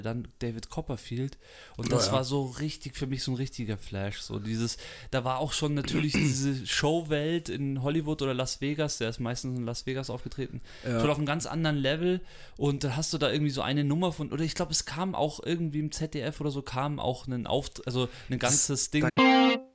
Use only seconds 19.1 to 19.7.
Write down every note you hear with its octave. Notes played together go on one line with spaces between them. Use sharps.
A#3 C4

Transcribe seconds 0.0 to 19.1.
dann, David Copperfield, und das Ja, ja. war so richtig, für mich so ein richtiger Flash, so dieses, da war auch schon natürlich diese Showwelt in Hollywood oder Las Vegas, der ist meistens in Las Vegas aufgetreten, Ja. schon auf einem ganz anderen Level. Und dann hast du da irgendwie so eine Nummer von, oder ich glaube, es kam auch irgendwie im ZDF oder so, kam auch ein Auftritt, also ein ganzes Ding da